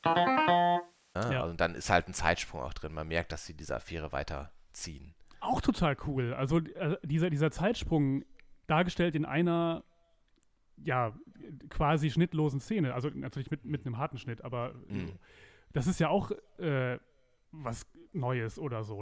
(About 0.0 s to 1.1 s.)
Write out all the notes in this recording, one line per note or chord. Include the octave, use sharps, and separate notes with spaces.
E3
F3
C4
D#4
F3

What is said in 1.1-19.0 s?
Ja. Also, und dann ist halt ein Zeitsprung auch drin. Man merkt, dass sie diese Affäre weiterziehen. Auch total cool. Also dieser, dieser Zeitsprung dargestellt in einer ja, quasi schnittlosen Szene. Also natürlich mit, mit einem harten Schnitt, aber mhm. das ist ja auch äh, was Neues oder so.